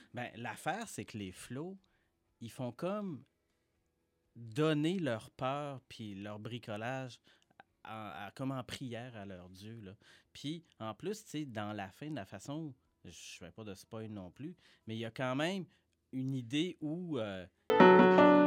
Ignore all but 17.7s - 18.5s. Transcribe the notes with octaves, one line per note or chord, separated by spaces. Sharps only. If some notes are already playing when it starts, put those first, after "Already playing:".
Already playing: B3 A4
F#3
F#3
D4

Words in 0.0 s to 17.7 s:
Ben, l'affaire, c'est que les flots, ils font comme donner leur peur puis leur bricolage comme en prière à leur Dieu. Là. Puis, en plus, dans la fin, de la façon, je ne fais pas de spoil non plus, mais il y a quand même une idée où euh,